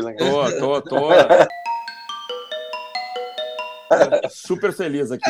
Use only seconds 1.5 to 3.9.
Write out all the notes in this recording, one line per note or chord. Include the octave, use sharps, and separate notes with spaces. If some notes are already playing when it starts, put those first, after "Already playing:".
Already playing: F5
A#5
G6
D6
B4
D#5
B5
F#5
B4
D#5
B5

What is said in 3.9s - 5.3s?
super feliz aqui.